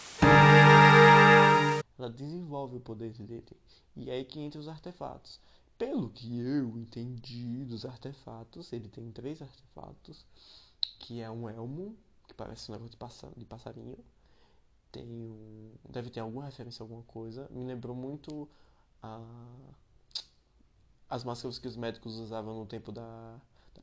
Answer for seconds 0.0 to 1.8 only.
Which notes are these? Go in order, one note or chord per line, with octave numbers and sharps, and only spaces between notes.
D3 G3 G#4 A#4 A5 A#5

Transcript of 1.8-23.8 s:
Ela desenvolve o poder dele. E é aí que entra os artefatos. Pelo que eu entendi dos artefatos, ele tem três artefatos, que é um elmo, que parece um negócio de, passa, de passarinho. Tem um. Deve ter alguma referência a alguma coisa. Me lembrou muito a, as máscaras que os médicos usavam no tempo da, da